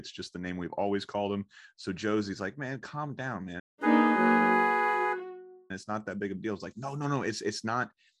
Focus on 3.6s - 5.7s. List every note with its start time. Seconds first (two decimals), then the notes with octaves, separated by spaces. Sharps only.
3.82 A#3 D4 D#4 G#4 B4
4.15 F#3 A#3
4.49 F#4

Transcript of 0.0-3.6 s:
It's just the name we've always called him. So Josie's like, man, calm down, man.